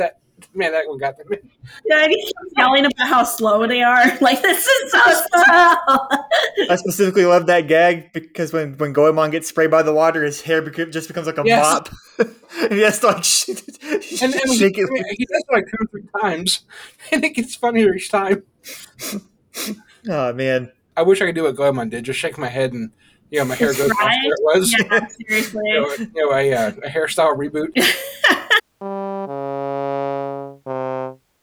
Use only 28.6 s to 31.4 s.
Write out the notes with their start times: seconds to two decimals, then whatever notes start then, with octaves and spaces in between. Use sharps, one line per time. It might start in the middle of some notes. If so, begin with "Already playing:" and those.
28.81 G3
29.28 C#3
30.66 C3